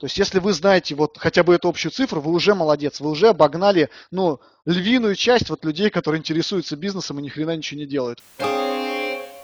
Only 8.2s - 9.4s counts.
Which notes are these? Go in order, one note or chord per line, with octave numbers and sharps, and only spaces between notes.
D4 G#4 C5 C#5 F5 G5 G#5 D#6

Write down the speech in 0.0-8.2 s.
То есть, если вы знаете вот хотя бы эту общую цифру, вы уже молодец, вы уже обогнали, ну, львиную часть вот людей, которые интересуются бизнесом и ни хрена ничего не делают.